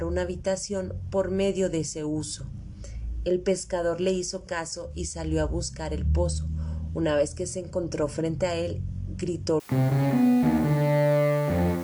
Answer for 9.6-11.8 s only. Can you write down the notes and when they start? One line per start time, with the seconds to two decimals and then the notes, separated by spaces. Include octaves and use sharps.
9.71 C3
9.91 C#3
10.12 B3
10.43 D#2
10.63 D3
11.49 F2